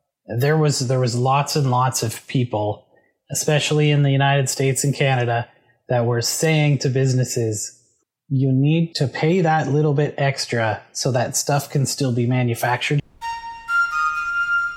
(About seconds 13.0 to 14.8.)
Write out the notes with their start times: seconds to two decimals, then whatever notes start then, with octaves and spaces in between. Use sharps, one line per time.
13.22 A#5
13.68 F6
13.92 D#6
14.16 F6